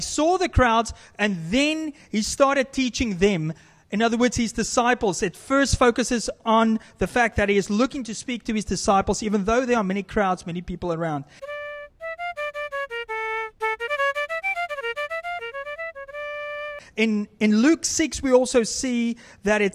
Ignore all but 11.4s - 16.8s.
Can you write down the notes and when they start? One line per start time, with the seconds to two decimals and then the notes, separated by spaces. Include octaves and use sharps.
11.42 C#5
11.46 D5
12.01 E5
12.18 F5
12.36 D5
12.54 D5
12.72 C#5
12.90 A#4
13.08 A4
13.61 A4
13.80 A#4
13.89 D5
13.98 C#5
14.15 D5
14.29 E5
14.43 G5
14.55 F5
14.69 D5
14.76 C#5
14.82 A#4
14.96 D5
15.10 E5
15.23 F5
15.40 A#4
15.53 C#5
15.65 D5
15.77 E5
15.95 C#5
16.07 C#5
16.12 D5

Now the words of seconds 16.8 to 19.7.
In, in Luke 6, we also see that it